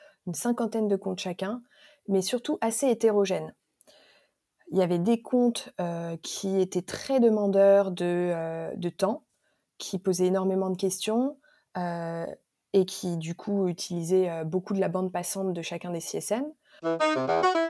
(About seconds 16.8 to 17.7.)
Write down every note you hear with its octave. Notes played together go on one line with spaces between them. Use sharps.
E3
D#4
C3
E2
F#4
E4